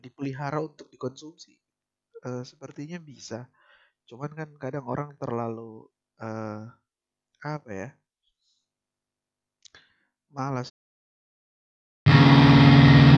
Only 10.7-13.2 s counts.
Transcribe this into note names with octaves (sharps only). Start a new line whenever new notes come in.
D#2 C#3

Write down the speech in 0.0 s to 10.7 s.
dipelihara untuk dikonsumsi. Uh, sepertinya bisa Cuman kan kadang orang terlalu uh, apa ya? malas